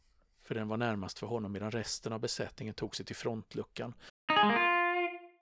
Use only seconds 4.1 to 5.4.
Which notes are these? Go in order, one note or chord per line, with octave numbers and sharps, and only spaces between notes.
D#4
G#4
G#3
A#3
F4